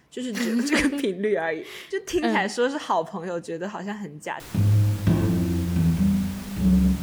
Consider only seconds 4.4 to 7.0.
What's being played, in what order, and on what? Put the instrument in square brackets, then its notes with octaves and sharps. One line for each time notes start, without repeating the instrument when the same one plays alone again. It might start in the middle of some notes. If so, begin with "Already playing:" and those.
[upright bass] G#2 G#3
F2 E4
E2
G3
C#2 F#3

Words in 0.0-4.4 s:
就是只这个频率而已， 就听起来说是好朋友，觉得好像很假。